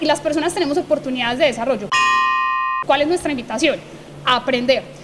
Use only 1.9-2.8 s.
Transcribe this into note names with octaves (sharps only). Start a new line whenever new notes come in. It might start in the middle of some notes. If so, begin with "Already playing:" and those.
C6 D6 A#6 D#7 F7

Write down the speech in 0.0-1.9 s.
y las personas tenemos oportunidades de desarrollo.